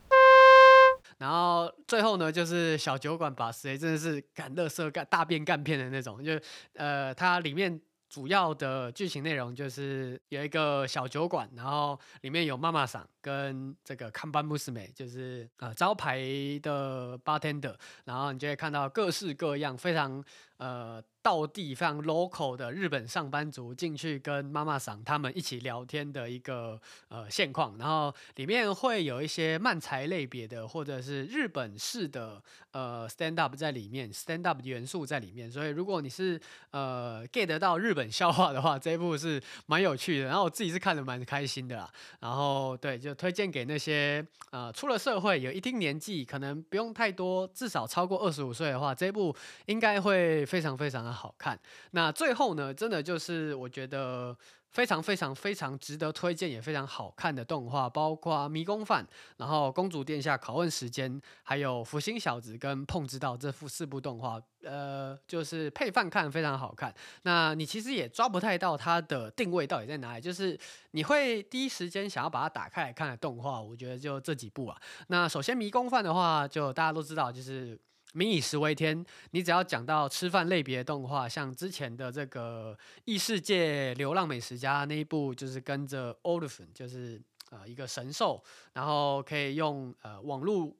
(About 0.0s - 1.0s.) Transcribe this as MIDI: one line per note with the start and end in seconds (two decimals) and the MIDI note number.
0.12 0.91 72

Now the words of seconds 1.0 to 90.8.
然后最后呢，就是小酒馆把谁真的是干乐色干大便干片的那种，就呃，它里面。主要的剧情内容就是有一个小酒馆，然后里面有妈妈桑跟这个看板娘，就是呃招牌 的 bartender，然后你就会看到各式各样非常 呃道地、非常 local 的日本上班族进去跟妈妈桑他们一起聊天的一个呃现况，然后里面会有一些漫才类别的或者是日本式的呃 stand up 在里面，stand up 元素在里面，所以如果你是呃 get 得到日本笑话的话，这一部是蛮有趣的，然后我自己是看得蛮开心的啦。然后对，就推荐给那些呃出了社会有一定年纪，可能不用太多，至少超过二十五岁的话，这一部应该会非常非常好看。那最后呢，真的就是我觉得。非常非常非常值得推荐，也非常好看的动画，包括《迷宫饭》，然后《公主殿下拷问时间》，还有《福星小子》跟《碰知道》这副四部动画，呃，就是配饭看非常好看。那你其实也抓不太到它的定位到底在哪里，就是你会第一时间想要把它打开来看的动画，我觉得就这几部啊。那首先《迷宫饭》的话，就大家都知道，就是。民以食为天，你只要讲到吃饭类别的动画，像之前的这个异世界流浪美食家那一部，就是跟着 Olaf，就是呃一个神兽，然后可以用呃网络。